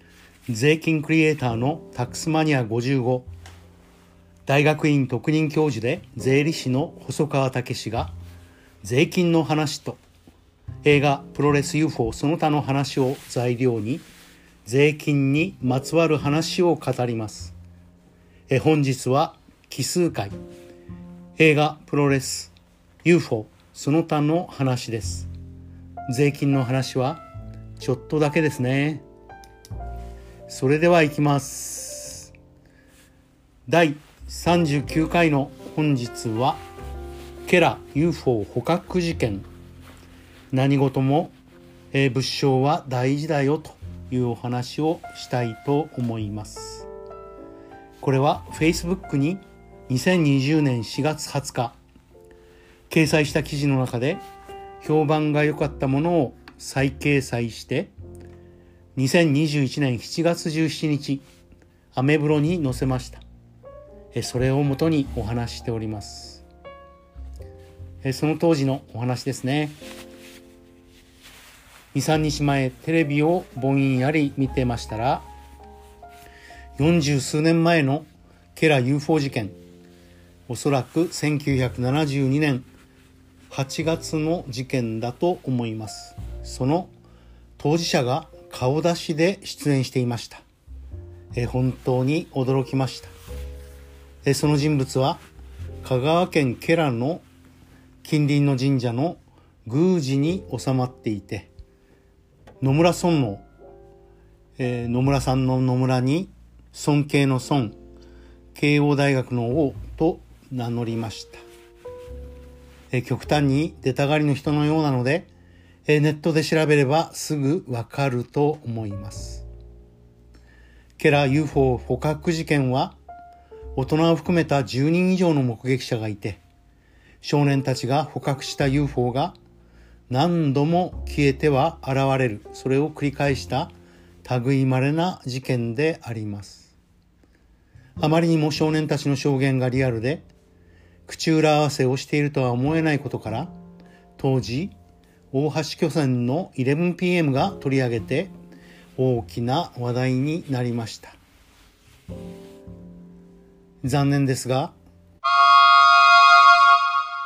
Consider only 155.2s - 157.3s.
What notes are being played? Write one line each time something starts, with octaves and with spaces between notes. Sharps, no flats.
F5 C#6 D#6